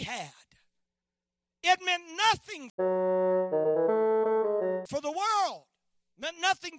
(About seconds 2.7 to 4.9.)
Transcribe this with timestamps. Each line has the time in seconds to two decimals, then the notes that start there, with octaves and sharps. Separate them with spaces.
2.79 F#3
3.52 D#3
3.65 D#3
3.76 E3
3.88 A3
4.25 A3
4.44 G#3
4.61 F#3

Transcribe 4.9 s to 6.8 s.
for the world, meant nothing